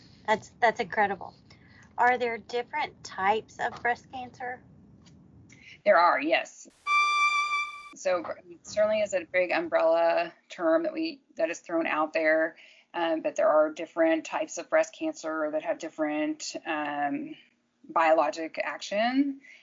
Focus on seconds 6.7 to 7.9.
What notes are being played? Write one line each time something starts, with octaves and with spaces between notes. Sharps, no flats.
D6